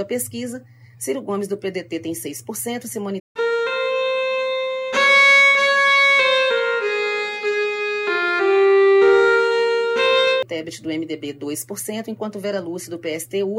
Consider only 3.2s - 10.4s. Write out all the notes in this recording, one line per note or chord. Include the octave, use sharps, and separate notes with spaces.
A#4
C5
C#5
C#5
C5
A#4
G#4
G#4
F4
G4
A#4
C5